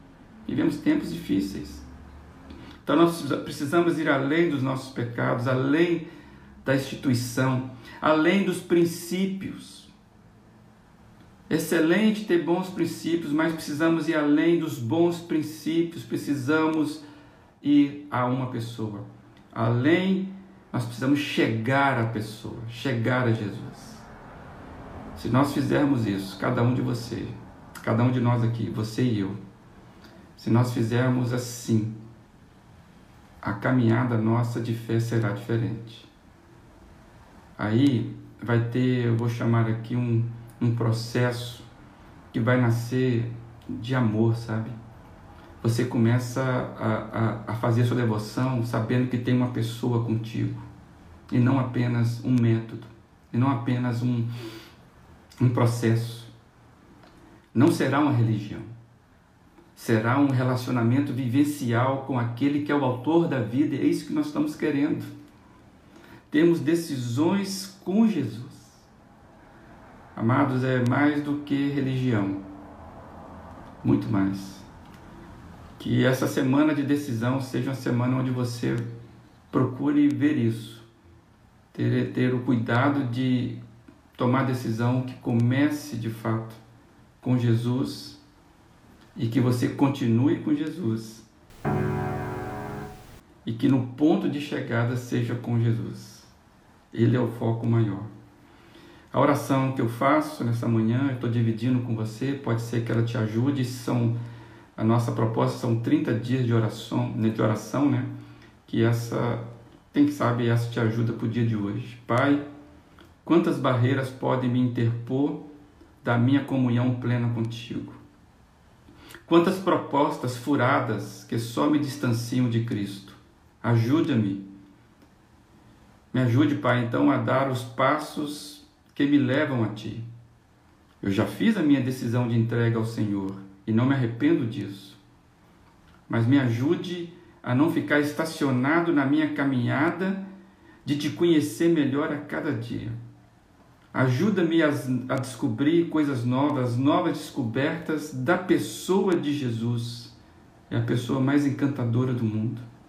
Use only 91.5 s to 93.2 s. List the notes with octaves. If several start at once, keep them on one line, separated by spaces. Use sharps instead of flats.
D2 G#2 B2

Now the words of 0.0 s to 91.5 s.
Vivemos tempos difíceis. Então nós precisamos ir além dos nossos pecados, além da instituição, além dos princípios. Excelente ter bons princípios, mas precisamos ir além dos bons princípios, precisamos ir a uma pessoa. Além, nós precisamos chegar à pessoa, chegar a Jesus. Se nós fizermos isso, cada um de você, cada um de nós aqui, você e eu, se nós fizermos assim, a caminhada nossa de fé será diferente. Aí vai ter, eu vou chamar aqui um, um processo que vai nascer de amor, sabe? Você começa a, a, a fazer sua devoção sabendo que tem uma pessoa contigo e não apenas um método, e não apenas um, um processo. Não será uma religião. Será um relacionamento vivencial com aquele que é o autor da vida, e é isso que nós estamos querendo. Temos decisões com Jesus. Amados, é mais do que religião. Muito mais. Que essa semana de decisão seja uma semana onde você procure ver isso. Ter, ter o cuidado de tomar decisão que comece de fato com Jesus e que você continue com Jesus